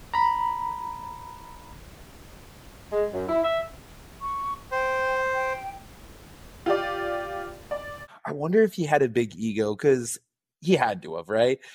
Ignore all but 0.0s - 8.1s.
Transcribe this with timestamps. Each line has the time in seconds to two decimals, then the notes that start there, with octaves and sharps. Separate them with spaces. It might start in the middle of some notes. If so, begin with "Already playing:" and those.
0.14 A#5 B5
2.93 G#3
3.12 F#2
3.29 E4
3.43 E5
4.21 C#6
4.72 C5 G5
5.34 G5
6.66 F4 G4 D5
7.71 D5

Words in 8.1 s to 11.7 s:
I wonder if he had a big ego because he had to have, right?